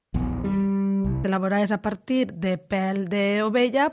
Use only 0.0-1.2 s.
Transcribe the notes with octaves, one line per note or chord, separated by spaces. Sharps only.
A#1 E2
G3
C2